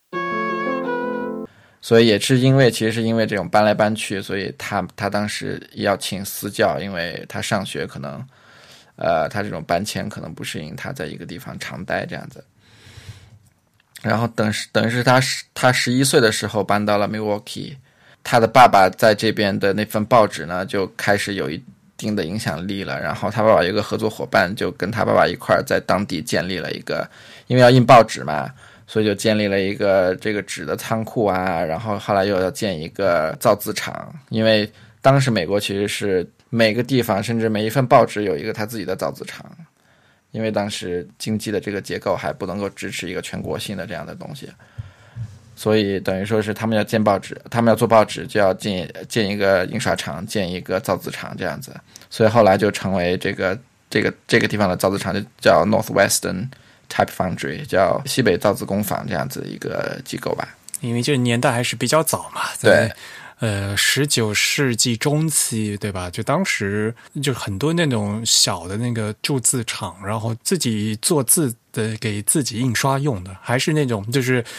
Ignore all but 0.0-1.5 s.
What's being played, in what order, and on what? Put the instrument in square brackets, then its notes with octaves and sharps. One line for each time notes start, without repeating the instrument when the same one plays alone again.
[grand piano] F3 [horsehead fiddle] C#5
[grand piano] A3
F3
C4
[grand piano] C4 [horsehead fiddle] B4
[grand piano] A3
A3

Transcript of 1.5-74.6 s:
所以也是因为，其实是因为这种搬来搬去，所以他他当时要请私教，因为他上学可能，呃，他这种搬迁可能不适应他在一个地方常待这样子。然后等等于是他十他十一岁的时候搬到了 Milwaukee，他的爸爸在这边的那份报纸呢就开始有一定的影响力了。然后他爸爸有一个合作伙伴，就跟他爸爸一块儿在当地建立了一个，因为要印报纸嘛。所以就建立了一个这个纸的仓库啊，然后后来又要建一个造字厂，因为当时美国其实是每个地方甚至每一份报纸有一个他自己的造字厂，因为当时经济的这个结构还不能够支持一个全国性的这样的东西，所以等于说是他们要建报纸，他们要做报纸就要建建一个印刷厂，建一个造纸厂这样子，所以后来就成为这个 这个这个地方的造纸厂就叫 Northwestern。Type Foundry 叫西北造纸工坊这样子一个机构吧，因为这个年代还是比较早嘛，对，呃，十九世纪中期，对吧？就当时就很多那种小的那个铸字厂，然后自己做字的，给自己印刷用的，还是那种就是